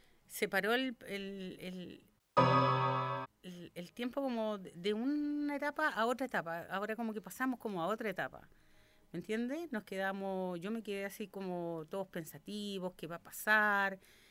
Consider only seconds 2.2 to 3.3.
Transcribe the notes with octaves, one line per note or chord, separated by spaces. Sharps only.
C3 C#5 B5 D#6